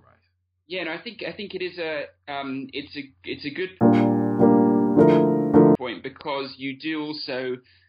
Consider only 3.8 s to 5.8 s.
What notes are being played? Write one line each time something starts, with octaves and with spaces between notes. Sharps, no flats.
A#2 G3 A#3 D4
A#2 G3 A#3 D4
D3 F3 A3 E4 A#4
D3 F3 A3 E4 A#4